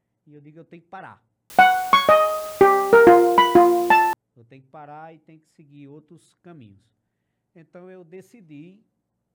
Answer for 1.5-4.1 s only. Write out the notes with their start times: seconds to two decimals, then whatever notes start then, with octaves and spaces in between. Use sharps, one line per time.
1.59 F#5
1.93 C#6
2.09 D#5
2.61 G4
2.93 A#4
3.07 F4
3.38 B5
3.55 F4
3.90 A5